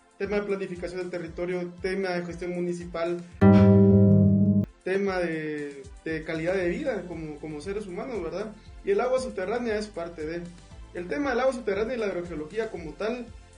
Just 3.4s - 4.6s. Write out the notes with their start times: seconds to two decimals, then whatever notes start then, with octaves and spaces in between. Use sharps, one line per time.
3.41 G#2 G3
3.58 G#2
3.74 G#2
3.91 G#2
4.07 D#3
4.24 G#2
4.40 G#3